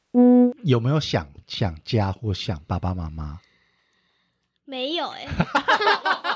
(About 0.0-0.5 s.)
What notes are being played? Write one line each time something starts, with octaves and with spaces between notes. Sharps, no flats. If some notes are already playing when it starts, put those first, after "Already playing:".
B3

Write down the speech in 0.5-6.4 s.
有没有想想家或想爸爸妈妈？没有哎、欸。